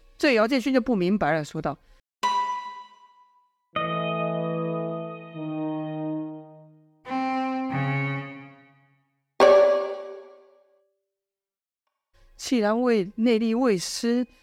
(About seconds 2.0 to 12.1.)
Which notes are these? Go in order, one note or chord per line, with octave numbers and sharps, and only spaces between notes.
B5
E3 A3 D#5
D#3 D#4
C4
C#3
G4 C#5 D5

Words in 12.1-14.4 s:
：“既然为内力未失，